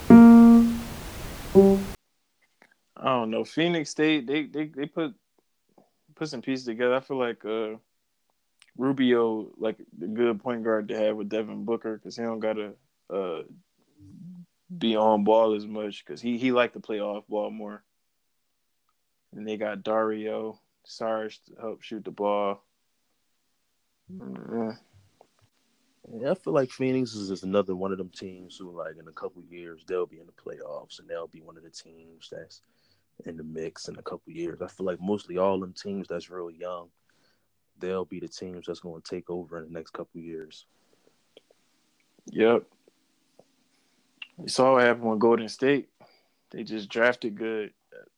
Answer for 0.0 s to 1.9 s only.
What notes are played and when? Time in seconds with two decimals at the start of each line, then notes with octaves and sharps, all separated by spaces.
0.10 A#3
1.55 G3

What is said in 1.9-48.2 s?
I don't know. Phoenix State, they they they put put some pieces together. I feel like uh Rubio like the good point guard to have with Devin Booker because he don't gotta uh be on ball as much because he he liked to play off ball more. And they got Dario Saric to help shoot the ball. Mm-hmm. Yeah, I feel like Phoenix is just another one of them teams who, like, in a couple years, they'll be in the playoffs and they'll be one of the teams that's in the mix in a couple years. I feel like mostly all them teams that's real young, they'll be the teams that's going to take over in the next couple years. Yep. We saw what happened with Golden State. They just drafted good.